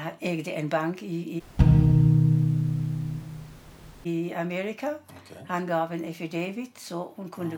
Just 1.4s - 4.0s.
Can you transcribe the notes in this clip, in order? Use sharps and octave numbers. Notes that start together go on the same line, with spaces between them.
B2 D#3